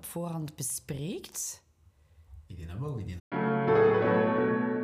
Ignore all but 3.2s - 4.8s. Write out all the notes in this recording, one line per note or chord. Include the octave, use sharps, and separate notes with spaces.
C#3 F#3 A3
A2 F#3 A3 A4
G#4
A4
B4
B2 F#3 A3 C#5
B2 A3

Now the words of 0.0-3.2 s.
voorhand bespreekt? Ik denk dat wel. Ik denk